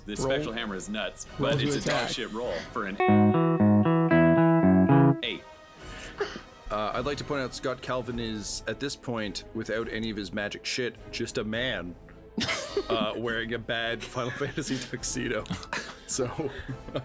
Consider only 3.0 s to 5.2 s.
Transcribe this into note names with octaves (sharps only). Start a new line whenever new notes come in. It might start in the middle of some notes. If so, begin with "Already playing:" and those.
Already playing: F#4
G#2
E3
G#2
E3
E2 E4
E3
F#2
C#3 E3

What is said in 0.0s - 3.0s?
The Roll. spectral hammer is nuts, but to it's a attack. dog shit roll for an